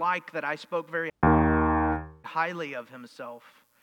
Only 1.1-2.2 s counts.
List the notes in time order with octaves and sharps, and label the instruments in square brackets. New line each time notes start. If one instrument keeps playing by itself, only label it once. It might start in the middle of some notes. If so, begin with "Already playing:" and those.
[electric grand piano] D#2 D#3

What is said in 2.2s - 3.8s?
highly of himself.